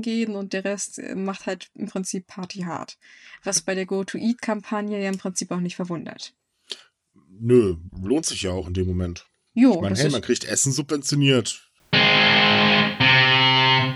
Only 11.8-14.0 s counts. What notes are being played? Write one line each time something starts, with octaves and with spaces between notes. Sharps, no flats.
G#3 C4
C3